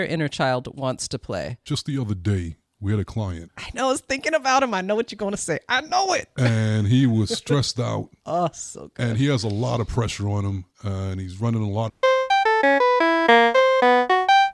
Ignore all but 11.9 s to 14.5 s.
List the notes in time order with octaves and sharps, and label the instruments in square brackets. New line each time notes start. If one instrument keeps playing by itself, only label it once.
[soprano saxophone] C5
G5
A4
C#4
B4
E4
A#3
C5
B3
F#4
G5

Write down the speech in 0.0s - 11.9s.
inner child wants to play? Just the other day, we had a client. I know I was thinking about him. I know what you're going to say. I know it. and he was stressed out. Oh, so good. and he has a lot of pressure on him uh, and he's running a lot